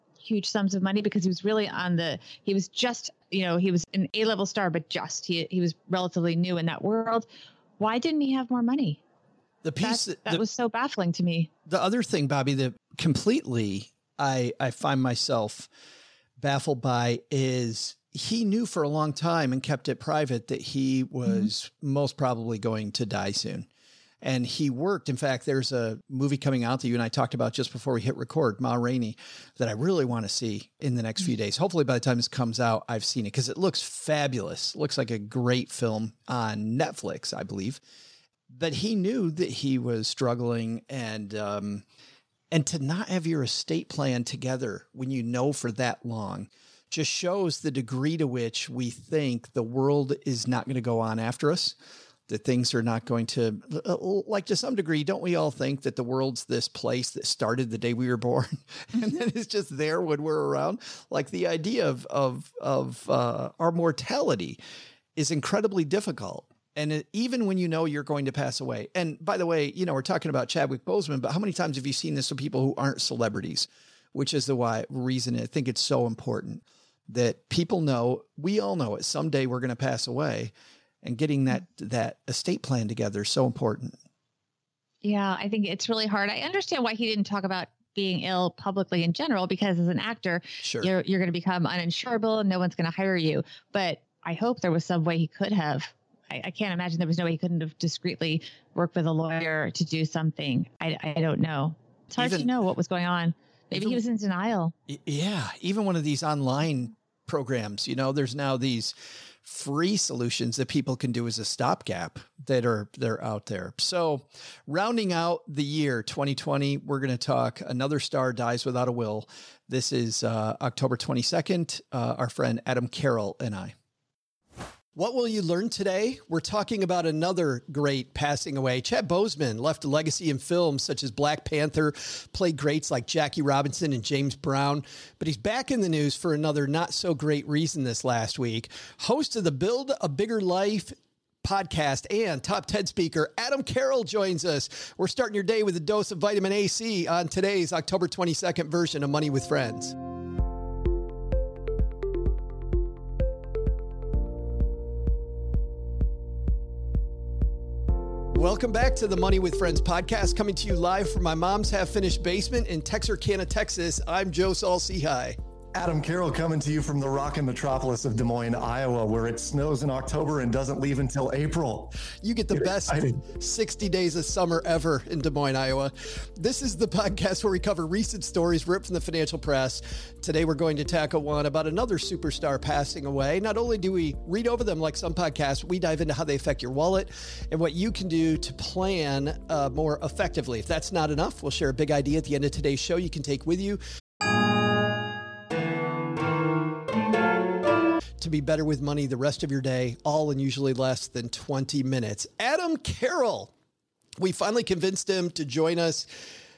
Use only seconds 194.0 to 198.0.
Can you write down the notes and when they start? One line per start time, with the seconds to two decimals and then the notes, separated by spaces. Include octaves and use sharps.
194.21 G2 A#2 G#3 G#5 D#6 G#6
195.50 D3 E3 B3
196.17 D#3 E3
196.88 A3 C5
197.13 F#3 F4 A4
197.63 E4 F4 D5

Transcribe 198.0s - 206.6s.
to be better with money the rest of your day, all in usually less than 20 minutes. Adam Carroll, we finally convinced him to join us.